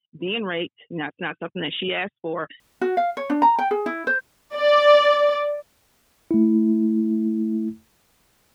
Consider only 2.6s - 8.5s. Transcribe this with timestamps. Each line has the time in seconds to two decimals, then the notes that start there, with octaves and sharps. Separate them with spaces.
2.81 F#4
2.97 F5
3.17 C#5
3.30 D4
3.42 A#5
3.58 G5
3.71 G#4
3.86 E4
4.07 C5
4.55 D5
6.31 A3 E4